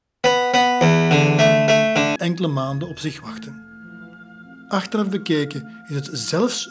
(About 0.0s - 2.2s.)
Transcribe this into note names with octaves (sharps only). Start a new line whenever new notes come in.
B3
B3
E2
D3
A3
A3
D3